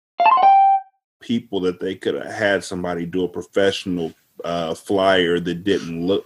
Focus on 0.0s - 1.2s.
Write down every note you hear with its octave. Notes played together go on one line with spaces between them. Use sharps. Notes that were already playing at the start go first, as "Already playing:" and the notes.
F5
A5
C6
F#5
G5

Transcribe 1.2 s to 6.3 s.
people that they could have had somebody do a professional uh, flyer that didn't look